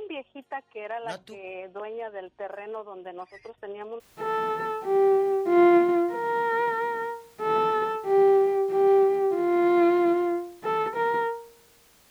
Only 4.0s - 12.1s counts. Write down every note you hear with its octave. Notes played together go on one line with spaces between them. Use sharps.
A4
G4
F4
A#4
A4
G4
G4
F4
A4
A#4